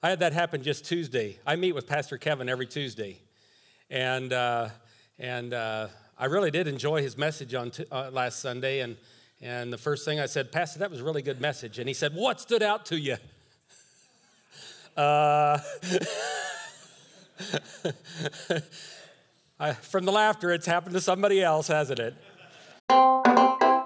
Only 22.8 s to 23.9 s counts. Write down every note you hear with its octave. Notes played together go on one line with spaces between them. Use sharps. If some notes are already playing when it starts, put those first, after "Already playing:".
C4
B3
C4
C4 E4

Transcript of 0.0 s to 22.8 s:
I had that happen just Tuesday. I meet with Pastor Kevin every Tuesday. And, uh, and uh, I really did enjoy his message on t- uh, last Sunday. And, and the first thing I said, Pastor, that was a really good message. And he said, What stood out to you? Uh, I, from the laughter, it's happened to somebody else, hasn't it?